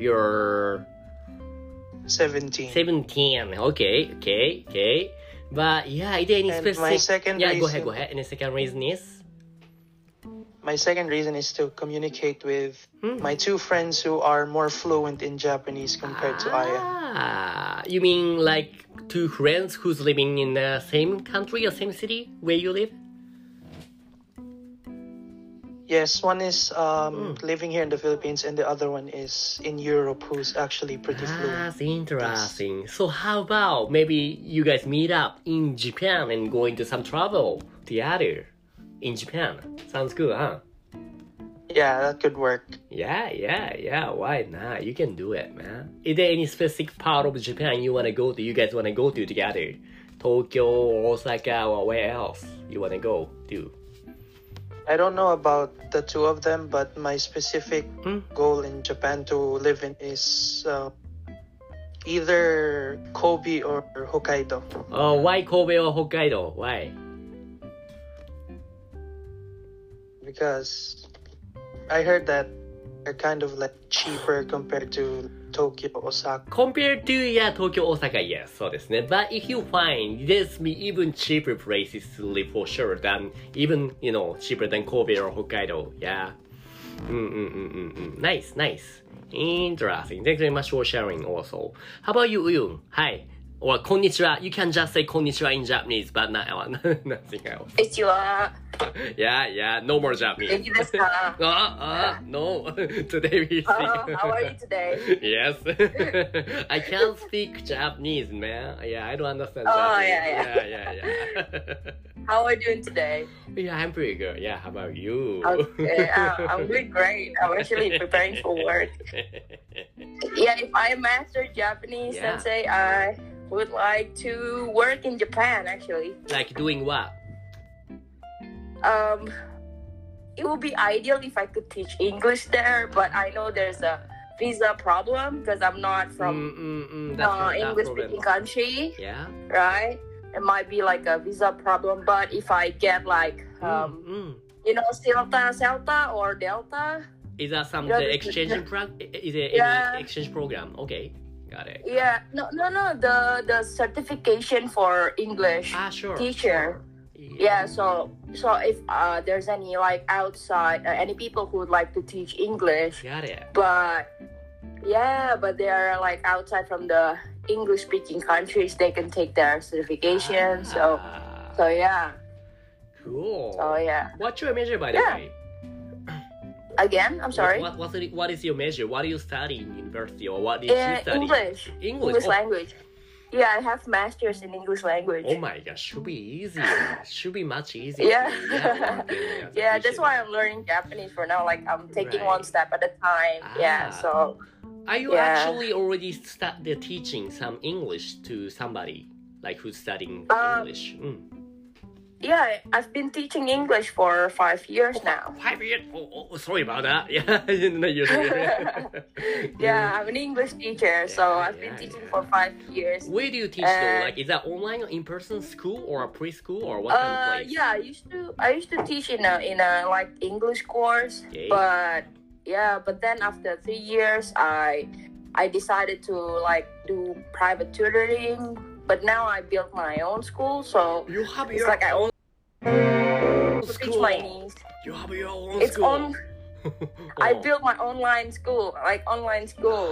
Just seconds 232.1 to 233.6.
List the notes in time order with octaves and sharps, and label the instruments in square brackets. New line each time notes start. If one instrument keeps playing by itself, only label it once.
[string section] C3 [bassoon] A#3
[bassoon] C#2